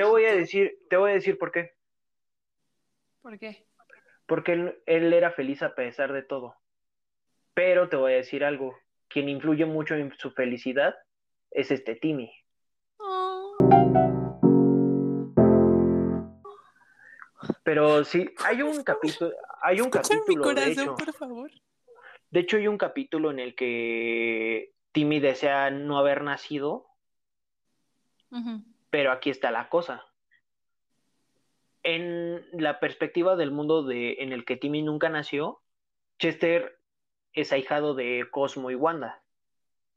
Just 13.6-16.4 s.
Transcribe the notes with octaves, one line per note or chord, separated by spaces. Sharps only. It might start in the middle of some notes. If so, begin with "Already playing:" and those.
Already playing: C2 C3 D#3 F#3
F5 G5
E5 F#5
C#3 F#3 A#3
F2 C3 F3 A3 C4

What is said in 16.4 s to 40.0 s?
Pero sí, hay un capítulo, hay un capítulo, de hecho, por favor. De hecho, hay un capítulo en el que Timmy desea no haber nacido, pero aquí está la cosa. En la perspectiva del mundo de, en el que Timmy nunca nació, Chester es ahijado de Cosmo y Wanda.